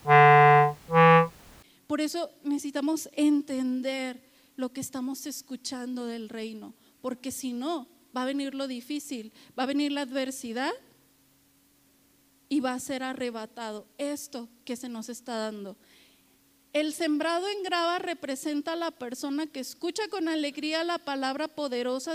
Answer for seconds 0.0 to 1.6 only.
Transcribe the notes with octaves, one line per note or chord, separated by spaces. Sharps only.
D3
E3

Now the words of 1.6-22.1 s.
Por eso necesitamos entender lo que estamos escuchando del reino, porque si no, va a venir lo difícil, va a venir la adversidad y va a ser arrebatado esto que se nos está dando. El sembrado en grava representa a la persona que escucha con alegría la palabra poderosa